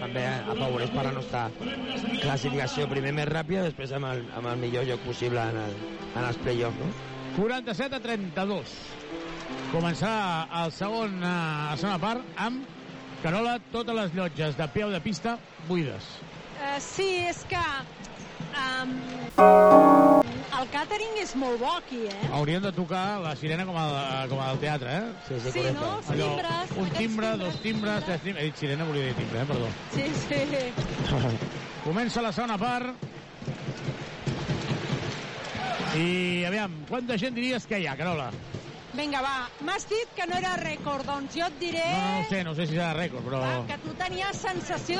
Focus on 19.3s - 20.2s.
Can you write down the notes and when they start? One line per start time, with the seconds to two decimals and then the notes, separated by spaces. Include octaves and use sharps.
19.38 F#3 F#4 G#4 D#5
19.71 D#3 C#4 D4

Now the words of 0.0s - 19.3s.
també afavoreix per la nostra classificació primer més ràpida, després amb el, amb el millor lloc possible en, el, en els play-offs, no? 47 a 32. Començar el segon, eh, la segona part amb Carola, totes les llotges de peu de pista buides. Eh, sí, és que um,